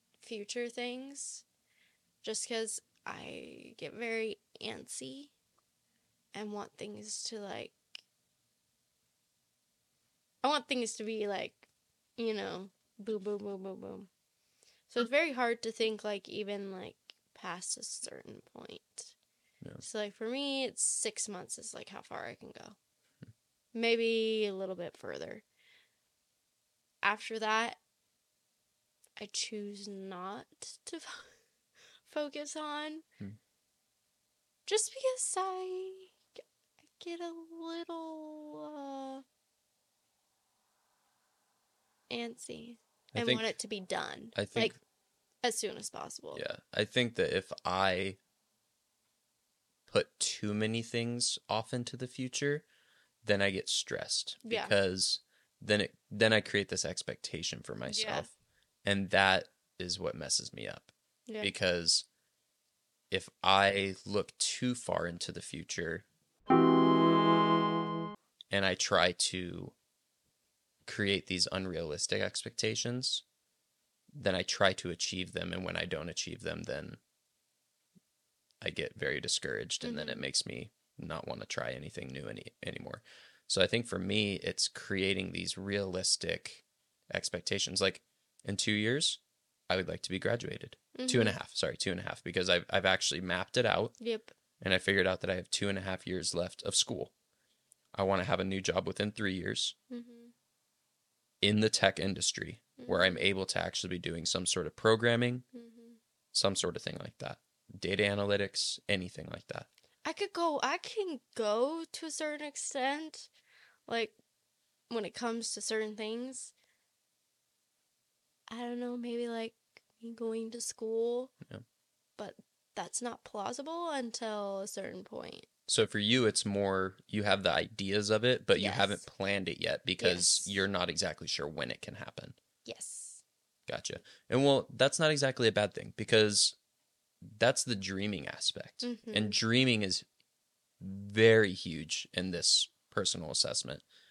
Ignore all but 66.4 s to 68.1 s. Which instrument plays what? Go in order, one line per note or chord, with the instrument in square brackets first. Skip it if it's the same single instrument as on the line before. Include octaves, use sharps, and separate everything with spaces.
[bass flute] E3 [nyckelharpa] G#3 C6 [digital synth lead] C4 [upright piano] F#4 G4